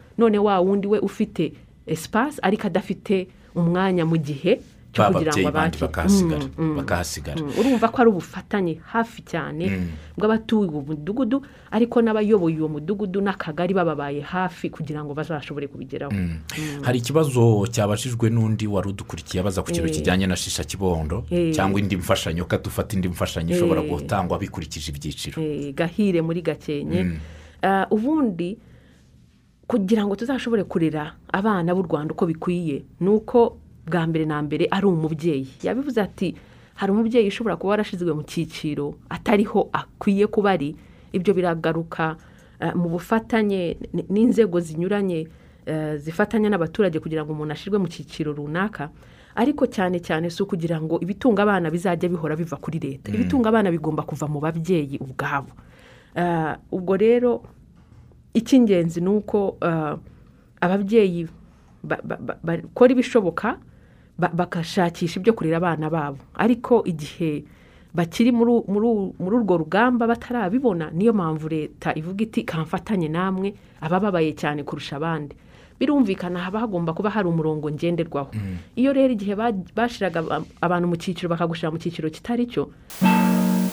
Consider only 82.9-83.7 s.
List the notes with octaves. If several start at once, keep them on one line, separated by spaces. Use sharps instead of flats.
F#3 A#3 D#4 A5